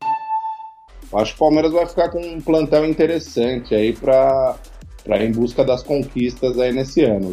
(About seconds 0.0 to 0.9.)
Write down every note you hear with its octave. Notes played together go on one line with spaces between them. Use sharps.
A5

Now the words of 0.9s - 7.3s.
Eu acho que o Palmeiras vai ficar com um plantel interessante aí para para em busca das conquistas aí nesse ano.